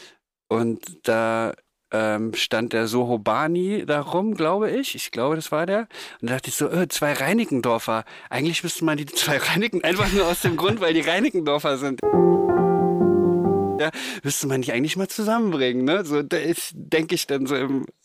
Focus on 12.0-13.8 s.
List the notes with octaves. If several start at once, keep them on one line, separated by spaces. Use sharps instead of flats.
G#4
F3 G4
F3
F4
F3 G4
F3
G2 F4
F3
G2 G4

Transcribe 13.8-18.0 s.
ja, müsste man die eigentlich mal zusammenbringen, ne? So, da denke ich dann so im,